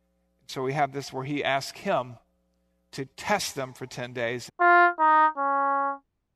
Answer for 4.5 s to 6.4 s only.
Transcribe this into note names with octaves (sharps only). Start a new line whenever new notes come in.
F4
D#4
C#4